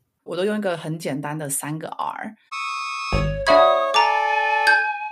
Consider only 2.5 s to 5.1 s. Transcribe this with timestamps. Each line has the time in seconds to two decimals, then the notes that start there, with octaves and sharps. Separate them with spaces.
2.52 C#6 D#6 E6
3.13 G#1 C#5
3.47 D4 F#4 C#5 E5 B5 D#6 G#6
3.94 A4 D5 G#5 A#5 D6
4.67 G6 G#6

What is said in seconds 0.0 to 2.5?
我都用一个很简单的三个 R，